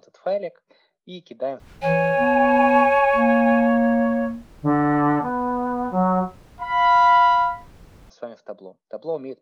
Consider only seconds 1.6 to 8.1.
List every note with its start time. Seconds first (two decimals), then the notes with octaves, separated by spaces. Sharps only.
1.82 E3 C#5 G#5
2.18 B3
3.13 A#3
4.62 D3
5.22 B3
5.90 F#3
6.59 F5 B5